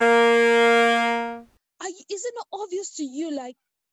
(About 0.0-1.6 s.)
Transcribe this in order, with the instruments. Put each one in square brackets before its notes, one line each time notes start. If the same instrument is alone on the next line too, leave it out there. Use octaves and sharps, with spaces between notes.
[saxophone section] A#3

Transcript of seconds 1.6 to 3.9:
are, you- is it not obvious to you? Like,